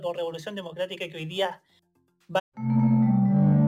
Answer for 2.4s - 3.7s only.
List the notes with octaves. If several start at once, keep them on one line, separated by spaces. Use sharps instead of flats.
C3 A3
A#3
A3
G3
D3 G3
A3